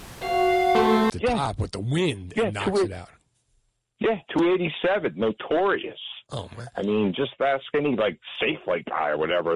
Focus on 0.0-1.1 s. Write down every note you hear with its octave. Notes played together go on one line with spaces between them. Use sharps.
F#4 F5
A3 C4